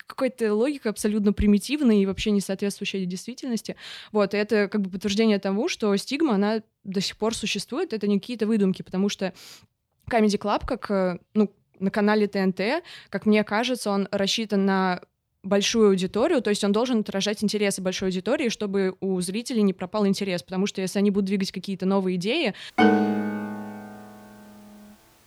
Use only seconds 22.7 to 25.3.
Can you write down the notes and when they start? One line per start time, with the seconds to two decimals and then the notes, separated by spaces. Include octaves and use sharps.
22.78 A2 G#3 B3 D#4 A4 A#4 C#5 F#5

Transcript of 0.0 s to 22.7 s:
какая-то логика абсолютно примитивная и вообще не соответствующая действительности. Вот, и это как бы подтверждение тому, что стигма, она до сих пор существует, это не какие-то выдумки, потому что Comedy Club, как, э, ну, на канале ТНТ, как мне кажется, он рассчитан на большую аудиторию, то есть он должен отражать интересы большой аудитории, чтобы у зрителей не пропал интерес, потому что если они будут двигать какие-то новые идеи,